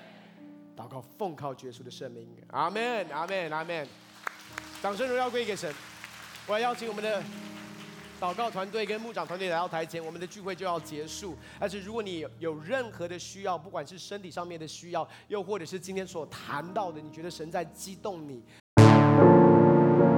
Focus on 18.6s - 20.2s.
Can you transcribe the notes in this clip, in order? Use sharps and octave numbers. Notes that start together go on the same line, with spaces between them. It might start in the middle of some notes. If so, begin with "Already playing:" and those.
A2 D3
F3 A#3 C#4
D3
F3 A#3 C#4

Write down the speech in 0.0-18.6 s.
祷告，奉靠耶稣的圣名，阿门，阿门，阿门。掌声荣耀归给神。我要邀请我们的。祷告团队跟牧长团队来到台前，我们的聚会就要结束。但是如果你有任何的需要，不管是身体上面的需要，又或者是今天所谈到的，你觉得神在激动你，